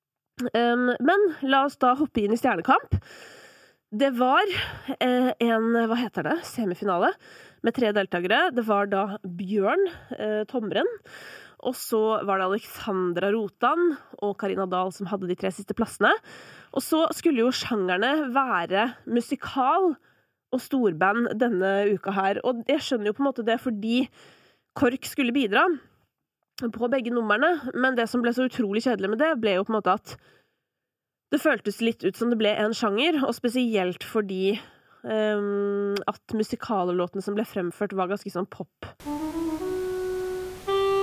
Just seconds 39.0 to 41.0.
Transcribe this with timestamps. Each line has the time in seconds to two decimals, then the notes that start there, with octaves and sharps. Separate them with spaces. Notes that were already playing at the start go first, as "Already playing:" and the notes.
39.06 D4
39.19 D#4
39.33 E4
39.47 D#4
39.60 F#4
40.68 G4